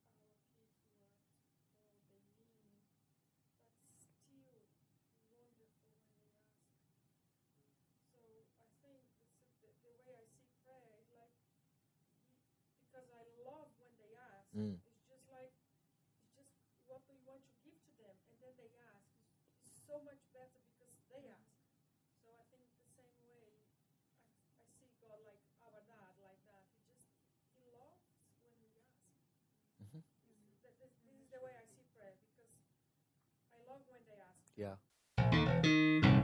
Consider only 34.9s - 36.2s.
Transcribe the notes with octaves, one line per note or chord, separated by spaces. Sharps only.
A#1
D#2 D3
E1
D#3
D#1 C2 G#2